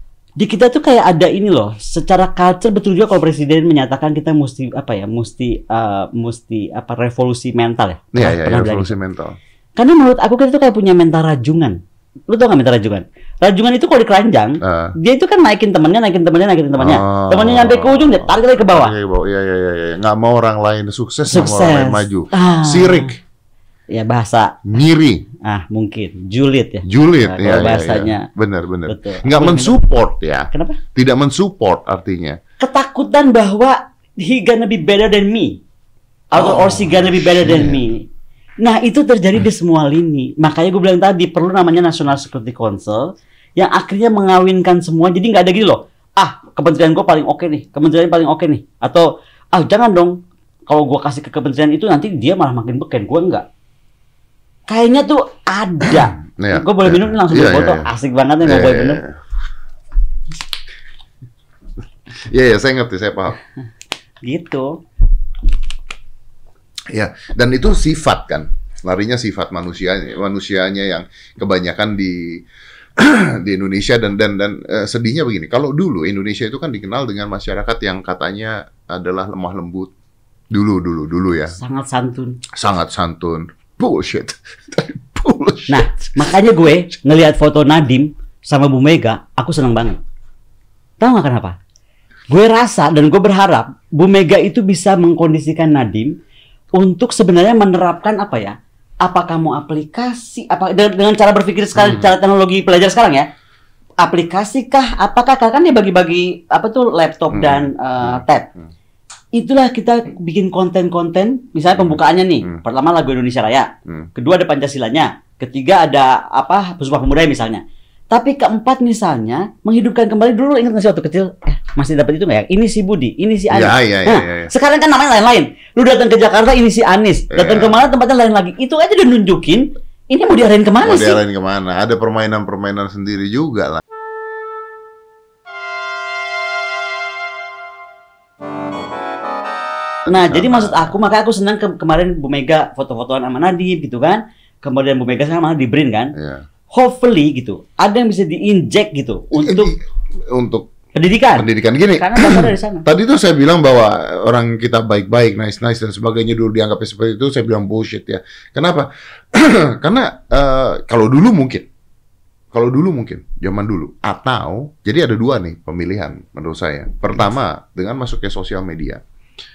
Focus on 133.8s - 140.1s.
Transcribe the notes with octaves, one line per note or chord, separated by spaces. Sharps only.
A4
G4 E5 F5 C6
G2 D3 G3 A3 D4
F2 B2 G#3 B4 C#6 F#6
C#4 E4 F#4 A4 B4
G#3 B3 C#4 A4 D5 D#5
D#5 F#5 G5 A5 A#5 E6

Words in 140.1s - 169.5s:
Nah, jadi maksud aku makanya aku senang ke- kemarin Bu Mega foto-fotoan sama Nadib gitu kan. Kemudian Bu Mega sama di Brin kan. Ya. hopefully gitu ada yang bisa diinjek gitu untuk untuk pendidikan pendidikan gini. karena dasar dari sana Tadi tuh saya bilang bahwa orang kita baik-baik, nice-nice dan sebagainya dulu dianggapnya seperti itu, saya bilang bullshit ya. Kenapa? Karena eh, kalau dulu mungkin, kalau dulu mungkin, zaman dulu, atau jadi ada dua nih pemilihan menurut saya. Pertama, dengan masuknya sosial media,